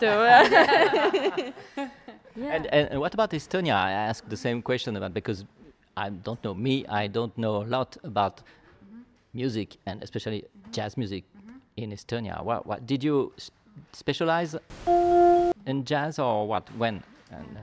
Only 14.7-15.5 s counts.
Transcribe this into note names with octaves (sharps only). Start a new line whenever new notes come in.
F4 F5
F4
F4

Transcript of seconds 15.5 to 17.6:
in jazz or what? When and